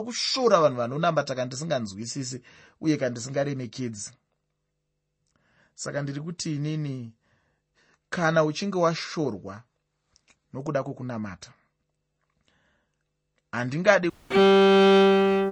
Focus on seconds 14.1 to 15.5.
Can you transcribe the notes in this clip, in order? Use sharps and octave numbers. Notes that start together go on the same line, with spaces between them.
G3